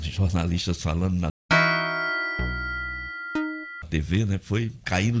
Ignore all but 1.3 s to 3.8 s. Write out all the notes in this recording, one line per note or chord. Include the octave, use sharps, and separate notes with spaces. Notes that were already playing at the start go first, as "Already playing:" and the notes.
E3 D#4 E4 F#4 F6 B6
B1
D#4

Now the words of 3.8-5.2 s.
TV, né? Foi caindo